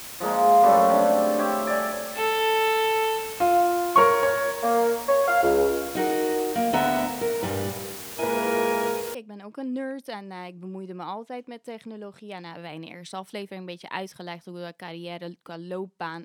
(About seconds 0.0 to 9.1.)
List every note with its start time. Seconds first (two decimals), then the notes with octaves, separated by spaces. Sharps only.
0.20 F3 G#3 A#3
0.62 F#2 G3 A3 A4
0.89 C3 D4
1.39 G4 C#5 E5
1.67 D5 G#5
2.16 A4
3.40 F4
3.96 A#4 C#5 C#6
4.23 C#5
4.63 A#3
5.09 C#5
5.28 F5
5.43 C#2
5.95 D#4 F#4 A#4
6.55 A#3
6.73 D2 D3 B3 E5 F#5 A#5
7.21 A#4
7.43 G2 A#2 G3 B4
8.19 A#2 G#3 A#3 E4 A#4 B4 G#5